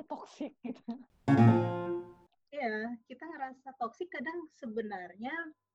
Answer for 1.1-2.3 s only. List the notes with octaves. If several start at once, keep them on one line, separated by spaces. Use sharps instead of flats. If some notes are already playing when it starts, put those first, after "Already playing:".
C#3
A#2
F3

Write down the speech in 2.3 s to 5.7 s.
Iya, kita ngerasa toksik kadang sebenarnya